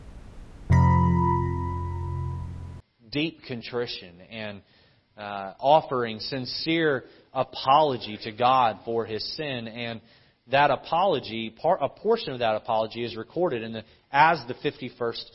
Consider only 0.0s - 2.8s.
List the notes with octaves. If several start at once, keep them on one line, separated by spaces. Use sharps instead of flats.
F2 C3 F3 A#5 B5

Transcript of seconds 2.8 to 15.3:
deep contrition and uh, offering sincere apology to God for his sin. And that apology, part, a portion of that apology is recorded in the, as the 51st